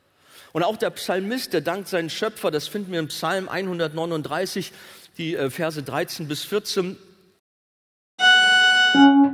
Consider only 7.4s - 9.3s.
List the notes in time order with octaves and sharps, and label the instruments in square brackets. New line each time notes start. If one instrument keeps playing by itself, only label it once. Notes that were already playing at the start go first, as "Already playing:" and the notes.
[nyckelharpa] F#5
[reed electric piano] C#4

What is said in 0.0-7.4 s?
Und auch der Psalmist, der dankt seinen Schöpfer, das finden wir im Psalm 139, die äh, Verse 13 bis 14,